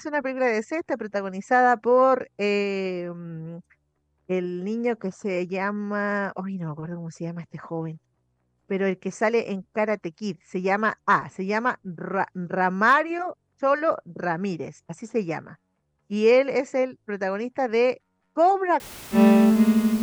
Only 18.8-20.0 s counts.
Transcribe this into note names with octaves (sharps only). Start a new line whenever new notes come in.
G3 A3
G#3 A#3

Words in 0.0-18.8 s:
es una película de DC, está protagonizada por eh, el niño que se llama, ay, no me acuerdo cómo se llama este joven, pero el que sale en Karate Kid, se llama, ah, se llama Ra- Ramario Cholo Ramírez, así se llama. Y él es el protagonista de Cobra